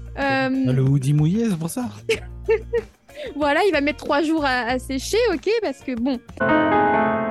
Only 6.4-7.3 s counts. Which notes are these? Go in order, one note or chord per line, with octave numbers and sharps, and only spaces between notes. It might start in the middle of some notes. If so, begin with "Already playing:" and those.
Already playing: A3 C4 F#6
D#4
G#4
A3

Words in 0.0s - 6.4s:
Euh... Le hoodie mouillé, c'est pour ça. voilà, il va mettre trois jours à, sécher, ok, parce que bon,